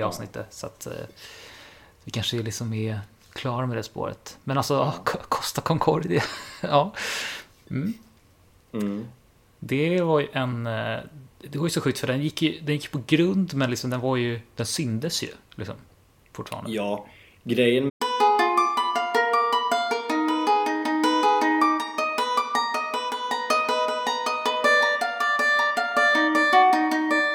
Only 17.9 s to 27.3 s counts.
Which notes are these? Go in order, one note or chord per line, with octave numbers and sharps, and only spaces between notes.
B4
G#4
F4
D6
B5
F5
A#4
D6
B5
F5
A#4
D#4
B4
G#4
D#4
D#4
B4
G#4
D#4
D6
A#5
D#5
B4
D6
A#5
D#5
B4
B4
A#5
D#5
B4
B4
A#5
D#5
B4
D5
A#5
F5
D5
D5
A#5
F5
D5
D#4
D5
F#4
D#4
D#4
D5